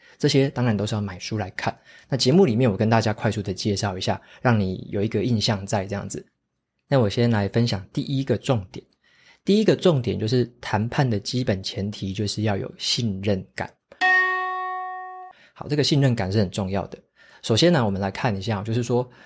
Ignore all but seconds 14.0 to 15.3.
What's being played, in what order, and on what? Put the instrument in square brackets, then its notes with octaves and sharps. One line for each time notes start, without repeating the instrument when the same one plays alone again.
[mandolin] F#4